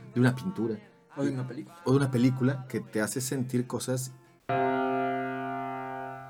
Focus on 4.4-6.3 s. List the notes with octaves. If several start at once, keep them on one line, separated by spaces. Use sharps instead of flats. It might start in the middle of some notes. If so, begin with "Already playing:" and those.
C3 F5